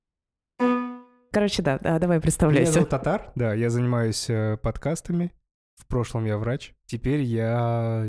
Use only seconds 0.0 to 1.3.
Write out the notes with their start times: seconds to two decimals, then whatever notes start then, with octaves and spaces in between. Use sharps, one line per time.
0.60 B3